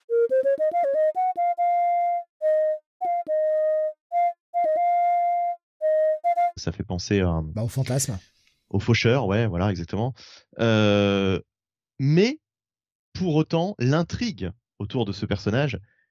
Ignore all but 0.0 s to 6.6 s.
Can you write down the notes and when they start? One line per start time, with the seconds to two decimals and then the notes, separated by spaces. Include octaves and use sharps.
0.10 A#4
0.31 C5
0.44 C#5
0.59 D#5
0.73 F5
0.84 C#5
0.95 D#5
1.16 F#5
1.37 F5
1.58 F5
2.42 D#5
3.01 F#5
3.06 F5
3.28 D#5
4.13 F5
4.54 F5
4.65 D#5
4.77 F5
5.82 D#5
6.24 F5
6.36 F5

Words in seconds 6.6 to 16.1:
Ça fait penser bah, au fantasme au faucheur, ouais, voilà, exactement. Euh, mais pour autant, l'intrigue autour de ce personnage